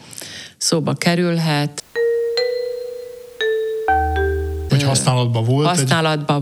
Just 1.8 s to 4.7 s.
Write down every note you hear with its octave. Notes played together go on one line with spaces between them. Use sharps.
A#4
B4
A4
D#2
G4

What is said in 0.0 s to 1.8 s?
szóba kerülhet.